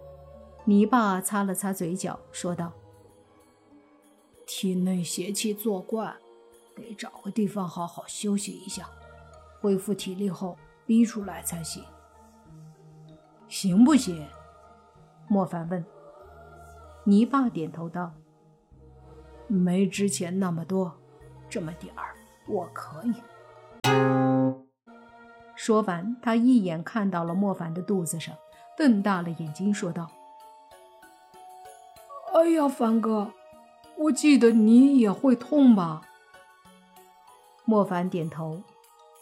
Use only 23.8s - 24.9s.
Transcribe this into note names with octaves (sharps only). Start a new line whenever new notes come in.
C3 G#4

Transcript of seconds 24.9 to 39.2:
说完，他一眼看到了莫凡的肚子上。瞪大了眼睛说道：“哎呀，凡哥，我记得你也会痛吧？”莫凡点头